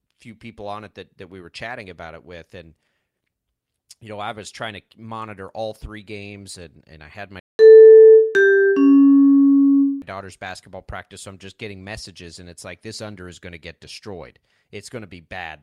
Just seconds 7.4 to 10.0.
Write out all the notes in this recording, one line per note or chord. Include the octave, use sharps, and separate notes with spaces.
A4
G4
C#4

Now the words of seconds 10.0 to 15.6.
daughter's basketball practice, so I'm just getting messages and it's like this under is going to get destroyed. It's going to be bad.